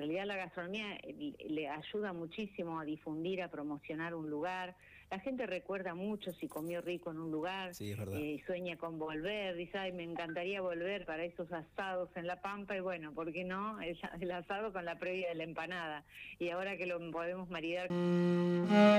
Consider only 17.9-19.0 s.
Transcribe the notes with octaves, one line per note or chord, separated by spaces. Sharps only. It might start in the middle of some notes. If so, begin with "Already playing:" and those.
Already playing: F3
G#3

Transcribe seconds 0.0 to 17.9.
realidad la gastronomía eh, le, ayuda muchísimo a difundir, a promocionar un lugar. La gente recuerda mucho si comió rico en un lugar, sí, eh, sueña con volver, dice, ay, me encantaría volver para esos asados en La Pampa y bueno, ¿por qué no? El, asado con la previa de la empanada y ahora que lo podemos maridar